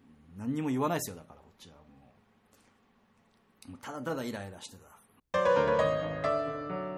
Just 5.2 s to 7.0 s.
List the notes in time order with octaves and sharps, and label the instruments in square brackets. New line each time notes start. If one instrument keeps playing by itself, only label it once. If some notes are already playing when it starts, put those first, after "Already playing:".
[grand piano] F#3 C5 D5
B4 C#5
D2 A#4 C5
B4 C#5
G#1 C#5 D#5
G#1
D3 D5 E5
D3
F#3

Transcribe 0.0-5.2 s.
何にも言わないですよだから。ただただイライラしてた。